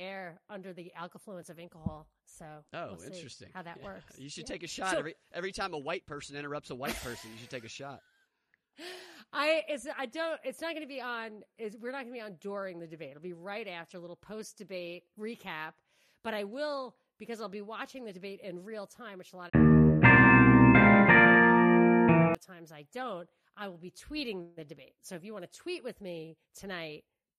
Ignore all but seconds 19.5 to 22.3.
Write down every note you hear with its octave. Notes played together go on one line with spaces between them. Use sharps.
D#2
C2 B2 A#4 C5 D5
C#2 C#3 G3 G#3 C5 F5
F3 A#3 A#4 D5
E3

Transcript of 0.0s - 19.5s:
air under the alcohol of alcohol. So, Oh, we'll interesting. how that Yeah. works. You should Yeah. take a shot So- every every time a white person interrupts a white person. You should take a shot. I it's I don't it's not going to be on is we're not going to be on during the debate. It'll be right after a little post debate recap, but I will because I'll be watching the debate in real time, which a lot